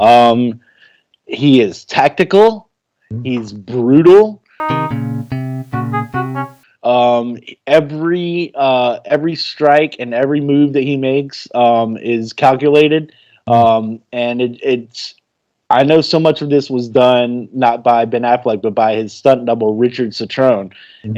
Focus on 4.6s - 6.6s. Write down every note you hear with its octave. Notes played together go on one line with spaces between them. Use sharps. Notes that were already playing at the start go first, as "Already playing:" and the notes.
Already playing: D#4
C3 D#3
A#2 C#3
C3
A#2 C#3 F#4
G#4
C3 F#4
C#4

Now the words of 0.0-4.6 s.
Um, he is tactical. Mhm. He's brutal.